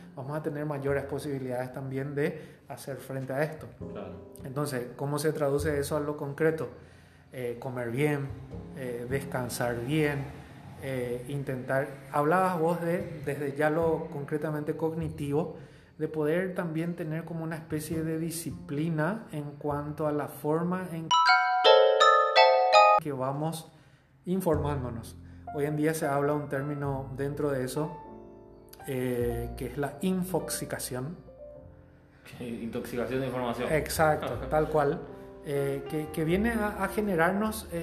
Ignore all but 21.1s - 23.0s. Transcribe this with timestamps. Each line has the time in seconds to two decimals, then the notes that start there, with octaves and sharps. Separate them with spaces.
21.11 B5 E6
21.26 F#5 F6 G6
21.64 A4 A#4 C5 C#5 D#5 A5
22.00 D5 D#6 E6 A6
22.36 C5 E5 F#5 A5
22.73 D#5 G#5 D#6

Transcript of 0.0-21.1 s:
vamos a tener mayores posibilidades también de hacer frente a esto. Entonces, ¿cómo se traduce eso a lo concreto? Eh, comer bien, eh, descansar bien, eh, intentar, hablabas vos de, desde ya lo concretamente cognitivo, de poder también tener como una especie de disciplina en cuanto a la forma en